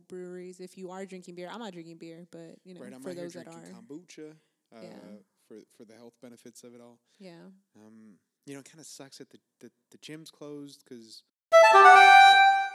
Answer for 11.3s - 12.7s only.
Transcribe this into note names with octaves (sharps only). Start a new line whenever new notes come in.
E5
A5
G4
F#5
G5